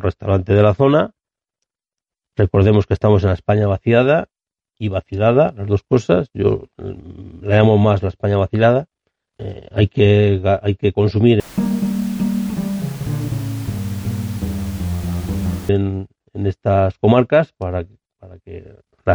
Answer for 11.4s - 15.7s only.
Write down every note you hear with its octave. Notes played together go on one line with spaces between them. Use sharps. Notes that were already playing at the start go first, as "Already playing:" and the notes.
G3 A#3
G3 A#3
G3 A#3
A3
E3 G3
C#3 E3
C#3
A#2 D3
D3
A2 C#3
G2 A#2
G2 A#2
E2 G2
F2
F2
F2
E2 G2
F2